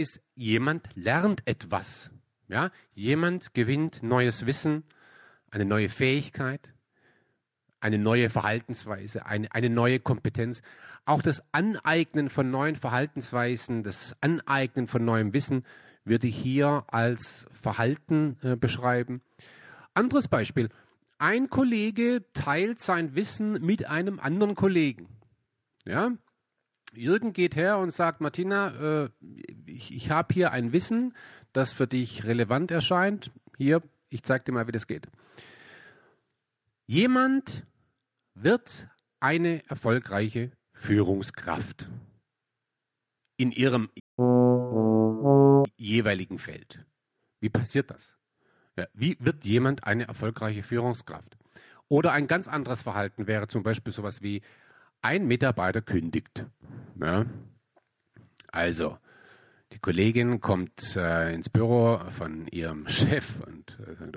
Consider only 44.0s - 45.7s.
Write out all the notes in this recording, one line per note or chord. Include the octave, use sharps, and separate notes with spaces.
B2
A2
C#3